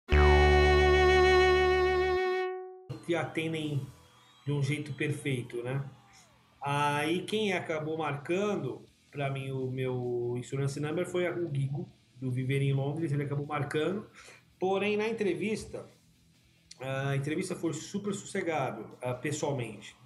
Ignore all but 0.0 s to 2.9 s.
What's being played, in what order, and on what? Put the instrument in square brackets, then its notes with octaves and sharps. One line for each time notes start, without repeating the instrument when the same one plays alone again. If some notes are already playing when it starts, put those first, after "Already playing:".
[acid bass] D2 [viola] F#4